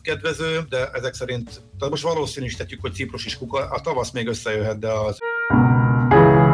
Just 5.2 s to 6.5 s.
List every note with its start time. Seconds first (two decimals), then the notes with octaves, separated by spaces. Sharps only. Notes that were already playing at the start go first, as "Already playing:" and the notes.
Already playing: A#4
5.50 C#2 B2
6.11 C#2 C#3 E3 G#4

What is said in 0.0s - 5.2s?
kedvező, de ezek szerint, tehát most valószínűsítetjük, hogy Ciprus is kuka, a tavasz még összejöhet, de az